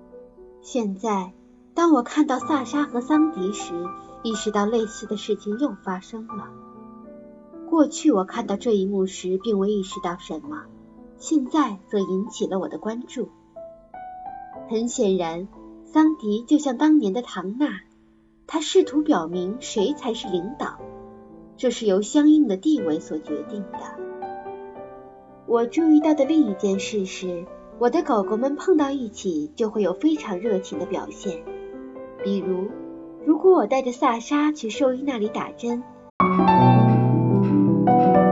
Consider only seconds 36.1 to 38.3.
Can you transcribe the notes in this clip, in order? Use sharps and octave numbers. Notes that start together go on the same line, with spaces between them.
F#3 C#6
E4 G5
A5
B2 G5
A3
E4
E3
G3
D4
E3
B3 F#5
F#3
D5